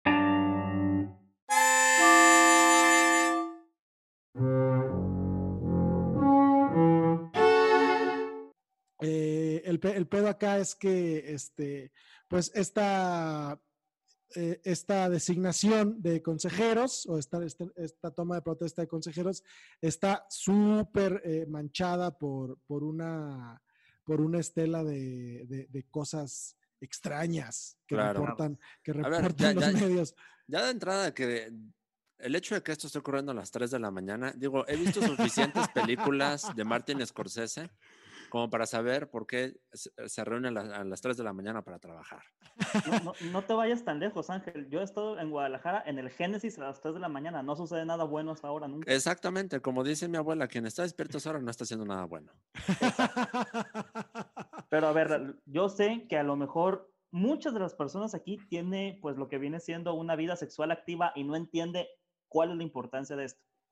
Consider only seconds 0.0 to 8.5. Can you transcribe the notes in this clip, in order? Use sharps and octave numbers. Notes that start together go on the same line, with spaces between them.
G2 F#3 D4 A5 A#5
C4 A5
E4 F5 D6
C3
F#1
F1
C#4
E3
C#4 F#4 A4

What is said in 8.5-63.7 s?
eh, el, el pedo acá es que, este, pues esta, eh, esta designación de consejeros o esta, esta, esta toma de protesta de consejeros está súper eh, manchada por, por, una, por una estela de, de- de cosas extrañas que Claro. reportan, que ver, reportan ya- los ya- medios. Ya de entrada que el hecho de que esto esté ocurriendo a las 3 de la mañana, digo, he visto suficientes películas de Martin Scorsese como para saber por qué se, reúnen a, la- a las 3 de la mañana para trabajar. No, no, no te vayas tan lejos, Ángel. Yo he estado en Guadalajara en el Génesis a las 3 de la mañana. No sucede nada bueno hasta ahora nunca. Exactamente, como dice mi abuela, quien está despierto a esa hora no está haciendo nada bueno. Pero a ver, yo sé que a lo mejor muchas de las personas aquí tiene pues lo que viene siendo una vida sexual activa y no entiende cuál es la importancia de esto.